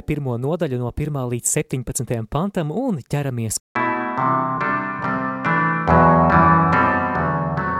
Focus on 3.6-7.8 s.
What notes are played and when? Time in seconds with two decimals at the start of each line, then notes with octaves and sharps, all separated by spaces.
3.75 B2 A3 E4 A4
4.18 C3 E3 G3 D4 F#4
4.61 C3 G3 D4 F#4 A4
5.02 C3 G3 C4
5.45 E3 A3 D4
5.88 E2 B2 F#3
6.30 F#2 E3 G3
6.73 B2 G3 C4 F#4 A4
7.15 E2 D3 F#3 A3
7.57 F#3 A3 C4 F#4